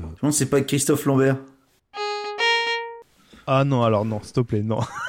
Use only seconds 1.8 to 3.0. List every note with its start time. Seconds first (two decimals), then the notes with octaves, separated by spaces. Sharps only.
1.95 G#4
2.38 A#4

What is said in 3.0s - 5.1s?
Ah non, alors non, s'il te plaît, non.